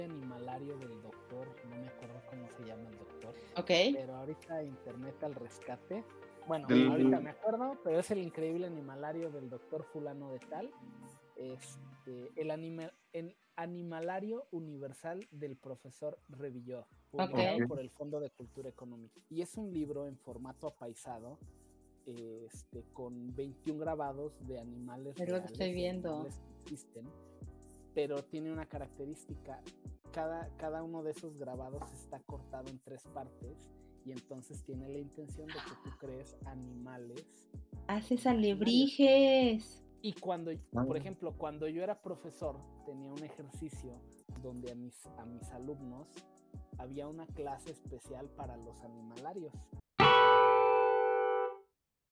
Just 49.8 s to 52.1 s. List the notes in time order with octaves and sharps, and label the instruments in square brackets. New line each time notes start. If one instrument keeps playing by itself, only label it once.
[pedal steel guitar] G4 A4 B4 C#6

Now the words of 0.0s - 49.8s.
animalario del doctor, no me acuerdo cómo se llama el doctor, okay. pero ahorita Internet al rescate, bueno, ahorita me acuerdo, pero es el increíble animalario del doctor fulano de tal, este, el, animal, el animalario universal del profesor Revilló, publicado por el Fondo de Cultura Económica. Y es un libro en formato apaisado este, con 21 grabados de animales. Es lo que estoy viendo. existen, pero tiene una característica. Cada, cada uno de esos grabados está cortado en tres partes y entonces tiene la intención de que tú crees animales. Haces alebrijes. Y cuando, por ejemplo, cuando yo era profesor, tenía un ejercicio donde a mis, a mis alumnos había una clase especial para los animalarios